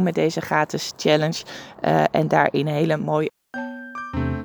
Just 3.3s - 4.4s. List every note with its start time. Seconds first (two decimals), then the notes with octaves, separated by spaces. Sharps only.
3.54 B3 C#5 A5 G6
3.95 D6 G6
4.13 E2 C3 A3 C4 D4